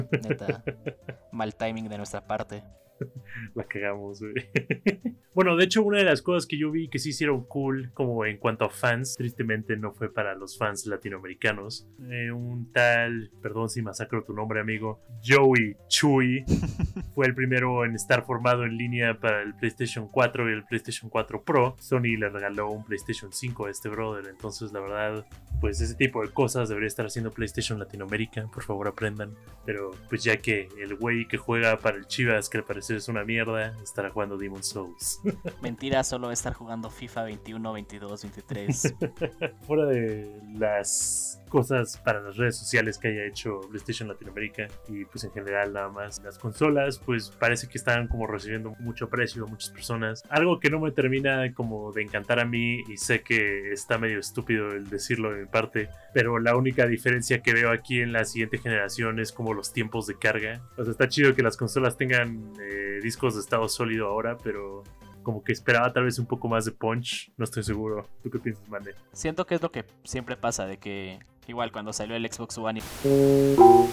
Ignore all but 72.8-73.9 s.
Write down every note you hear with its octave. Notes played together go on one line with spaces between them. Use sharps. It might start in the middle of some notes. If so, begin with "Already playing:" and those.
C#3
A#2 F4 F#4 G5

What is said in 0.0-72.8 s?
Neta. Mal timing de nuestra parte. La cagamos, güey. bueno, de hecho, una de las cosas que yo vi que sí hicieron cool, como en cuanto a fans, tristemente no fue para los fans latinoamericanos. Eh, un tal, perdón si masacro tu nombre, amigo, Joey Chuy, fue el primero en estar formado en línea para el PlayStation 4 y el PlayStation 4 Pro. Sony le regaló un PlayStation 5 a este brother, entonces la verdad, pues ese tipo de cosas debería estar haciendo PlayStation Latinoamérica, por favor aprendan. Pero pues ya que el güey que juega para el Chivas, que le parece es una mierda, estará jugando Demon Souls. Mentira, solo estar jugando FIFA 21, 22, 23. Fuera de las cosas para las redes sociales que haya hecho PlayStation Latinoamérica y pues en general nada más las consolas, pues parece que están como recibiendo mucho aprecio a muchas personas. Algo que no me termina como de encantar a mí y sé que está medio estúpido el decirlo de mi parte, pero la única diferencia que veo aquí en la siguiente generación es como los tiempos de carga. O sea, está chido que las consolas tengan eh, discos de estado sólido ahora, pero como que esperaba tal vez un poco más de punch. No estoy seguro. ¿Tú qué piensas, Mane? Siento que es lo que siempre pasa, de que igual cuando salió el Xbox One